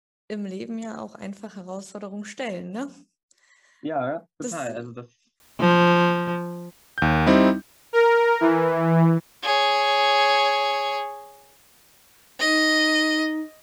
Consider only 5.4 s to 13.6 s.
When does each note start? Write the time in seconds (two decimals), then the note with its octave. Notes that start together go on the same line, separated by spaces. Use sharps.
5.60 F3
6.98 D#2 G6
7.26 G3 C4 D#4 E4
7.93 A#4
8.41 E3
9.43 G#4 C#5
12.40 D#4 D#5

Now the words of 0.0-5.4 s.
im Leben ja auch einfach Herausforderungen stellen, ne? Ja, total. Das, also das